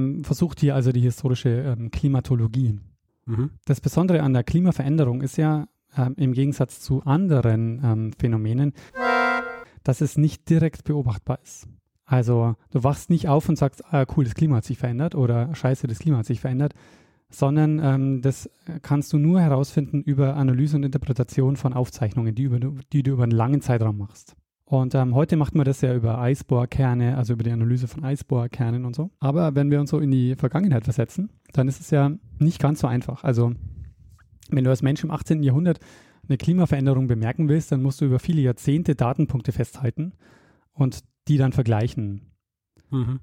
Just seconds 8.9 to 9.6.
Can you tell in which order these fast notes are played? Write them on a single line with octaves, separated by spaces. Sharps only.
C5 B3 E5 F5 A#4